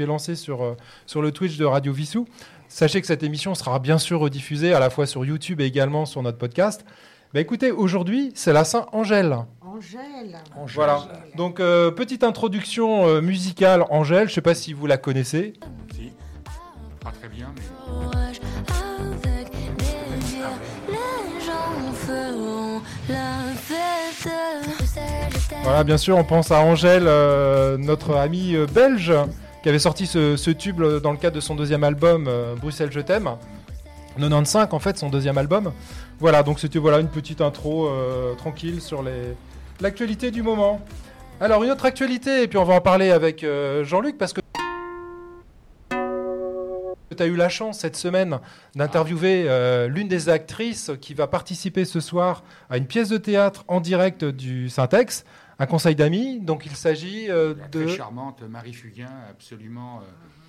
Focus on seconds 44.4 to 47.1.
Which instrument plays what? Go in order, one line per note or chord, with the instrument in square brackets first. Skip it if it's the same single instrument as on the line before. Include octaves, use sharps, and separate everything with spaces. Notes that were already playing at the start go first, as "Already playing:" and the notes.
[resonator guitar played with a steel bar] F4 A#5
[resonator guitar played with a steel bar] B3 [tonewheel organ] F#4 C#5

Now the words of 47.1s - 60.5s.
tu as eu la chance cette semaine d'interviewer euh, l'une des actrices qui va participer ce soir à une pièce de théâtre en direct du Syntex, un conseil d'amis. Donc, il s'agit euh, de. très charmante Marie Fugain, absolument